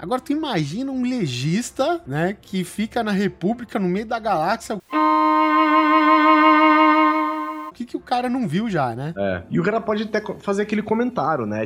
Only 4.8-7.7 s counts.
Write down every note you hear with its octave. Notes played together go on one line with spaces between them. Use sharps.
D#4 C6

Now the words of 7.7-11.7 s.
que que o cara não viu já, né? É. E o cara pode até fazer aquele comentário, né?